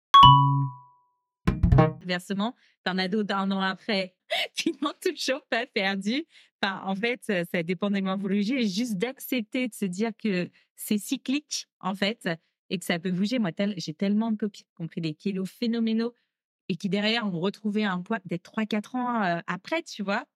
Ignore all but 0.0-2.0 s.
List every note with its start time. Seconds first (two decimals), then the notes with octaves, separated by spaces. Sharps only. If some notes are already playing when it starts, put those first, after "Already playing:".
0.14 C#6
0.23 C#3 B5
1.47 D#3
1.63 E3
1.72 C#3
1.78 D#3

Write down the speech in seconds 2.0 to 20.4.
inversement. T'en as d'autres un an après, qui n'ont toujours pas perdu. Enfin, en fait, ça, ça dépend des morphologies. Et juste d'accepter de se dire que c'est cyclique, en fait, et que ça peut bouger. Moi, tel- j'ai tellement de copines qui ont pris des kilos phénoménaux et qui derrière ont retrouvé un poids peut-être 3-4 ans euh, après, tu vois.